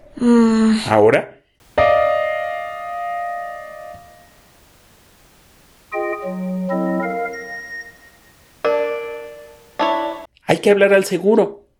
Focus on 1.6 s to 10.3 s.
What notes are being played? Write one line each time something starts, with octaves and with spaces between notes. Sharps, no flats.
D5 D#5 F5
F4 G#4 D#5 G5
F#3
F#3 C4 E4 A4 D#5
A#4 F5
A#6
D4 A#4 D5
D4 E4 C#5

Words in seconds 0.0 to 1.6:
Mm, Ahora